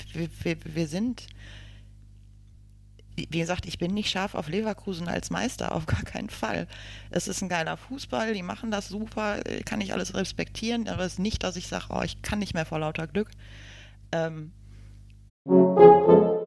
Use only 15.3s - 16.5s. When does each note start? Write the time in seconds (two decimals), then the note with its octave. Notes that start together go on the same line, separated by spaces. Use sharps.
15.48 C#3 F#3 A3
15.76 E2 C#3 F3 G#4
16.05 F#2 C#3 F3 G#3 B3 A4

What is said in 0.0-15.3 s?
Wir, wir, wir sind, wie gesagt, ich bin nicht scharf auf Leverkusen als Meister, auf gar keinen Fall. Es ist ein geiler Fußball, die machen das super, kann ich alles respektieren, aber es ist nicht, dass ich sage, oh, ich kann nicht mehr vor lauter Glück. Ähm,